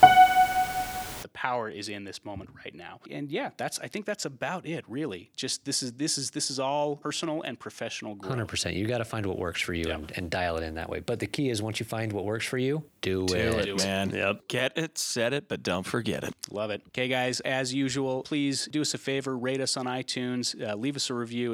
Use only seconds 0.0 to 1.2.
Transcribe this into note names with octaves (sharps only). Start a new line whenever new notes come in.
F#5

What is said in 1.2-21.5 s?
The power is in this moment right now. And yeah, that's I think that's about it really. Just this is this is this is all personal and professional growth. Hundred percent. You got to find what works for you Yep. and, and dial it in that way. But the key is once you find what works for you, do, Do it. it, man. Yep. Get it, set it, but don't forget it. Love it. Okay, guys, as usual, please do us a favor, rate us on iTunes, uh, leave us a review.